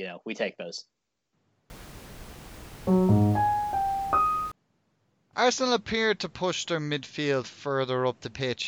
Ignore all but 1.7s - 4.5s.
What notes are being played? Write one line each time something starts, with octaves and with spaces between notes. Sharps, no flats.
F#3
G#2
G#5
G5
D#6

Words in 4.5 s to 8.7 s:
Arsenal appeared to push their midfield further up the pitch